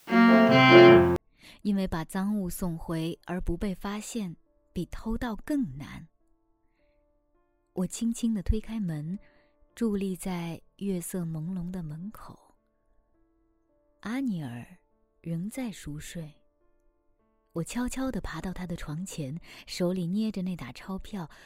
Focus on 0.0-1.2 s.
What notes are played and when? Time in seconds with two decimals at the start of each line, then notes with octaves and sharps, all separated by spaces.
0.09 F#3 A#3
0.28 A3 C4
0.49 C3 C4
0.68 F3 A3 C#4 F4
0.89 F2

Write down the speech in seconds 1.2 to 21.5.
因为把赃物送回而不被发现，比偷盗更难。我轻轻的推开门，伫立在月色朦胧的门口。阿尼尔仍在熟睡。我悄悄地爬到他的床前，手里捏着那沓钞票。